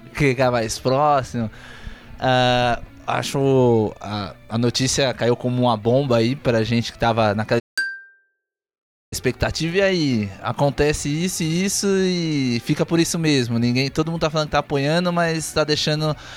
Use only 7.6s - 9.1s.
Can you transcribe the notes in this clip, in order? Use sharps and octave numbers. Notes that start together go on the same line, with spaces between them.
G6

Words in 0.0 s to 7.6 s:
que é mais próximo. Uh, acho a, a notícia caiu como uma bomba aí pra gente que tava naquela